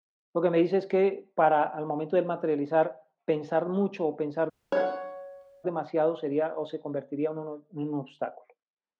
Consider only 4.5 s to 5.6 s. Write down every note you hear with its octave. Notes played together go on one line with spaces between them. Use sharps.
C#5 F#5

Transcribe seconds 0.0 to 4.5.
lo que me dice es que para al momento de materializar pensar mucho o pensar